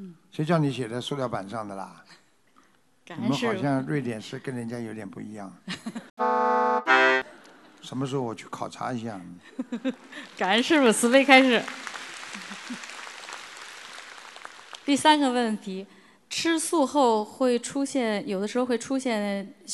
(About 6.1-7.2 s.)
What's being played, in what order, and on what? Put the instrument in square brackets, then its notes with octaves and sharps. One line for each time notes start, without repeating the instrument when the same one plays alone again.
[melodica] A3 B3
[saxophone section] C3 [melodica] E4